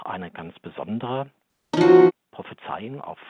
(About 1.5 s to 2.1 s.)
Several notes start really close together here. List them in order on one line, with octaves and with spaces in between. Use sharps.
D#4 F3 F#4